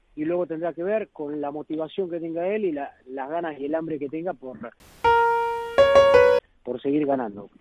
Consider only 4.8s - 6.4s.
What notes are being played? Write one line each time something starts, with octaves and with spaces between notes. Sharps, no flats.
A#4
C#5
C#5
B4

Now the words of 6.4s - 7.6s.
por seguir ganando.